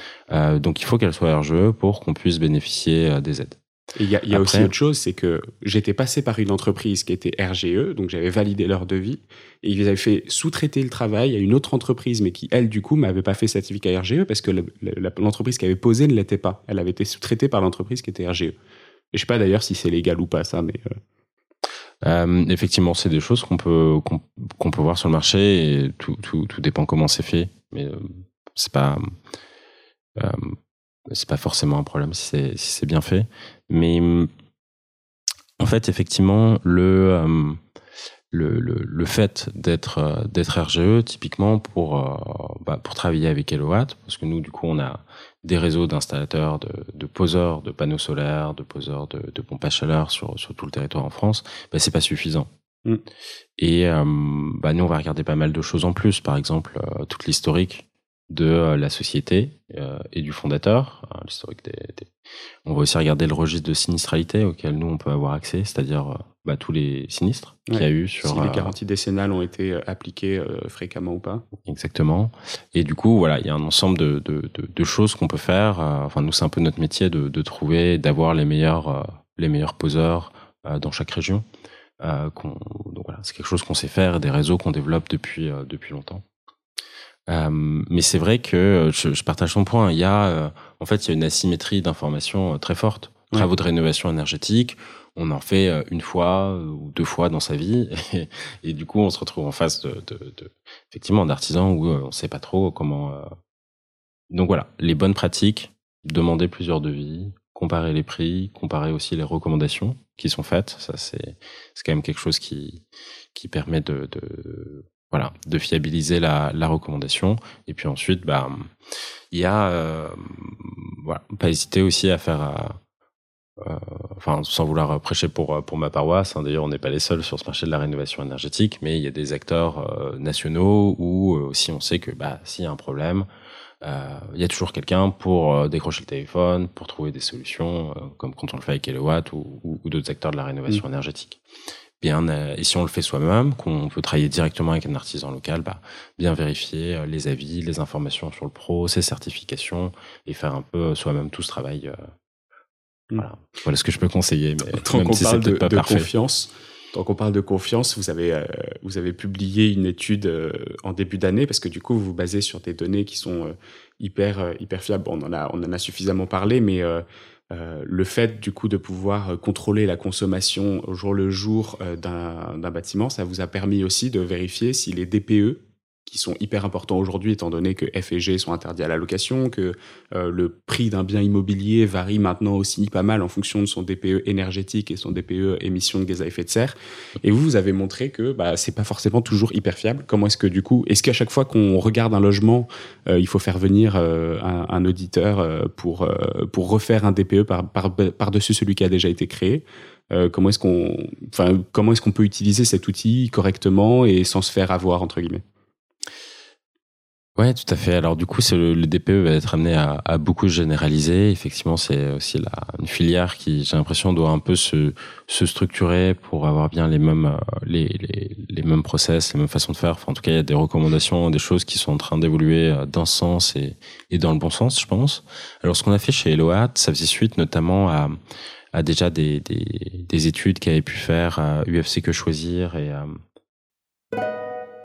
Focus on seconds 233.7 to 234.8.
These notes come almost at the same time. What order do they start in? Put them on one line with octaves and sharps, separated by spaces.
B4 F#5 D#5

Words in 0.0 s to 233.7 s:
Euh, donc il faut qu'elle soit RGE pour qu'on puisse bénéficier euh, des aides. Il y a, y a aussi autre chose, c'est que j'étais passé par une entreprise qui était RGE, donc j'avais validé leur devis, et ils avaient fait sous-traiter le travail à une autre entreprise, mais qui, elle, du coup, m'avait pas fait certificat RGE parce que l'entreprise qui avait posé ne l'était pas. Elle avait été sous-traitée par l'entreprise qui était RGE. Et je sais pas d'ailleurs si c'est légal ou pas, ça, mais... Euh... Euh, effectivement, c'est des choses qu'on peut qu'on peut voir sur le marché et tout, tout, tout dépend comment c'est fait, mais euh, c'est pas c'est pas forcément un problème si c'est si bien fait. Mais en fait, effectivement, le euh, le, le, le, fait d'être euh, d'être RGE typiquement pour euh, bah, pour travailler avec Elowatt parce que nous du coup on a des réseaux d'installateurs de, de, poseurs de panneaux solaires de poseurs de, de pompes à chaleur sur sur tout le territoire en France bah, c'est pas suffisant mm. et euh, bah, nous on va regarder pas mal de choses en plus par exemple toute l'historique de euh, la société euh, et du fondateur, hein, l'historique des, On va aussi regarder le registre de sinistralité auquel nous on peut avoir accès, c'est-à-dire euh, bah, tous les sinistres qu'il y a eu sur. Si les garanties décennales ont été appliquées fréquemment ou pas? Exactement. Et du coup, voilà, il y a un ensemble de, de, de, de choses qu'on peut faire. enfin, nous c'est un peu notre métier de, de trouver, d'avoir les meilleurs les meilleurs poseurs dans chaque région. donc voilà, c'est quelque chose qu'on sait faire, des réseaux qu'on développe depuis depuis longtemps. Euh, mais c'est vrai que euh, je, je, partage ton point. Il y a, euh, en fait, il y a une asymétrie d'information très forte. Travaux de rénovation énergétique, on en fait une fois ou deux fois dans sa vie, et, et du coup, on se retrouve en face de, de, de effectivement, d'artisans où on sait pas trop comment. Donc voilà, les bonnes pratiques, demander plusieurs devis, comparer les prix, comparer aussi les recommandations qui sont faites. Ça, c'est c'est quand même quelque chose qui qui permet de, de voilà, de fiabiliser la, la, recommandation. Et puis ensuite, bah, il y a, euh, voilà, pas hésiter aussi à faire, euh, euh, enfin, sans vouloir prêcher pour pour ma paroisse. Hein, D'ailleurs, on n'est pas les seuls sur ce marché de la rénovation énergétique, mais il y a des acteurs euh, nationaux où aussi on sait que, bah, s'il y a un problème, il y a toujours quelqu'un pour décrocher le téléphone, pour trouver des solutions, comme quand on le fait avec Elowatt ou, ou, ou d'autres acteurs de la rénovation mmh. énergétique bien euh, et si on le fait soi-même, qu'on peut travailler directement avec un artisan local, bah, bien vérifier euh, les avis, les informations sur le pro, ses certifications et faire un peu euh, soi-même tout ce travail. Mm. Voilà. voilà ce que je peux conseiller, mais tant qu'on parle de, pas de confiance. Tant qu'on parle de confiance, vous avez vous avez publié une étude en début d'année parce que du coup vous vous basez sur des données qui sont hyper hyper fiables. Bon, on en a on en a suffisamment parlé, mais euh, le fait du coup de pouvoir euh, contrôler la consommation au jour le jour euh, d'un bâtiment, ça vous a permis aussi de vérifier si les DPE qui sont hyper importants aujourd'hui, étant donné que F et G sont interdits à la location, que euh, le prix d'un bien immobilier varie maintenant aussi pas mal en fonction de son DPE énergétique et son DPE émission de gaz à effet de serre. Et vous, vous avez montré que bah, c'est pas forcément toujours hyper fiable. Comment est-ce que du coup, est-ce qu'à chaque fois qu'on regarde un logement, euh, il faut faire venir euh, un, auditeur pour pour refaire un DPE par par dessus celui qui a déjà été créé? comment est-ce qu'on, enfin, comment est-ce qu'on peut utiliser cet outil correctement et sans se faire avoir entre guillemets? Ouais, tout à fait. Alors du coup, c'est le, le, DPE va être amené à, à beaucoup généraliser. Effectivement, c'est aussi la, une filière qui, j'ai l'impression, doit un peu se, se structurer pour avoir bien les mêmes euh, les, les, les, mêmes process, les mêmes façons de faire. Enfin, en tout cas, il y a des recommandations, des choses qui sont en train d'évoluer euh, dans ce sens et, et dans le bon sens, je pense. Alors, ce qu'on a fait chez Eloat, ça faisait suite notamment à, à déjà des, des, des études qu'avait pu faire à UFC Que Choisir et à